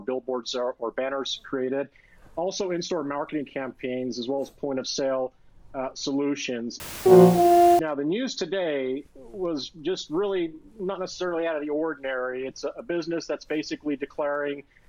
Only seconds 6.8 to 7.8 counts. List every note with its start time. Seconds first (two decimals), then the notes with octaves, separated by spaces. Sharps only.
7.02 A#2 F3 F#4
7.33 F4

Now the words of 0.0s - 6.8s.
billboards or, or, banners created. Also, in-store marketing campaigns as well as point of sale solutions.